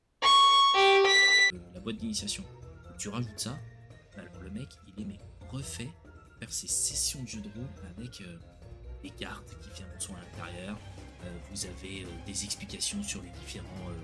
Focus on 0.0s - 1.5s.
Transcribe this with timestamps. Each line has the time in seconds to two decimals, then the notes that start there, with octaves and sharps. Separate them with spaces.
0.23 C#6
0.75 G4
1.07 B6